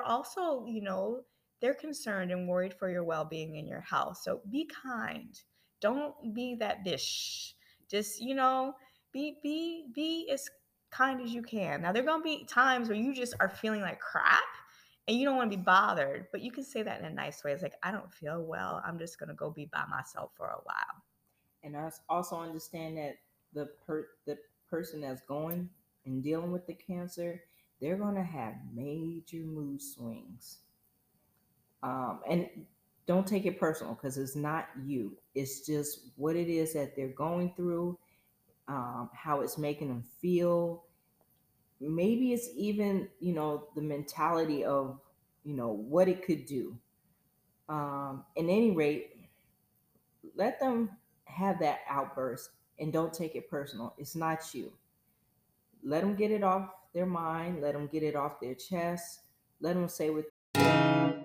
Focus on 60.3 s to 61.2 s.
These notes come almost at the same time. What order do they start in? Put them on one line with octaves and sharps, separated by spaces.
C#3 E3 D#4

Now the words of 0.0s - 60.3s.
also, you know, they're concerned and worried for your well being and your health. So be kind. Don't be that bitch Just, you know, be be be as kind as you can. Now there are gonna be times where you just are feeling like crap and you don't want to be bothered, but you can say that in a nice way. It's like, I don't feel well. I'm just gonna go be by myself for a while. And I also understand that the per the person that's going and dealing with the cancer, they're gonna have major mood swings. Um, and don't take it personal because it's not you. It's just what it is that they're going through, um, how it's making them feel. Maybe it's even, you know, the mentality of, you know, what it could do. Um, at any rate, let them have that outburst and don't take it personal. It's not you. Let them get it off their mind, let them get it off their chest, let them say what